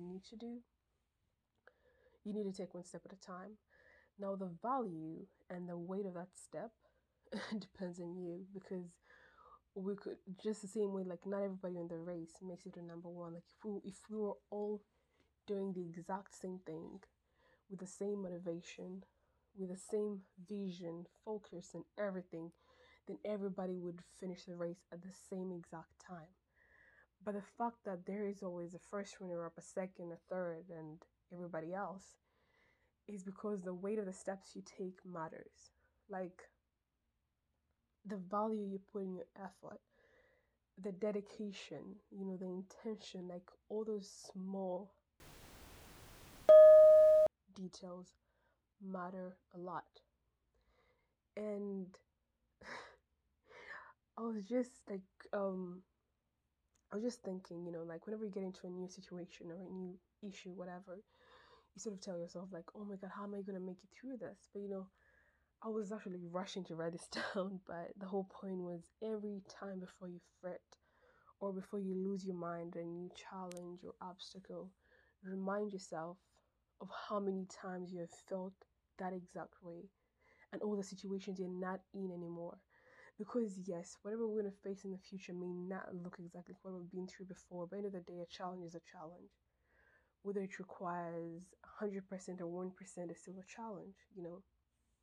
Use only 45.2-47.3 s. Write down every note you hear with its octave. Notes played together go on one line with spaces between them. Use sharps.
D#5